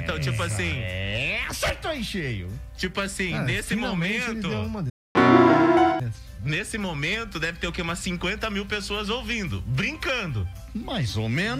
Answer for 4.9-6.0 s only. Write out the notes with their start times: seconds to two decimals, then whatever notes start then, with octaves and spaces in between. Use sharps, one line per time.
5.15 F#2 B2
5.32 E4 F4
5.49 D#3
5.77 F#5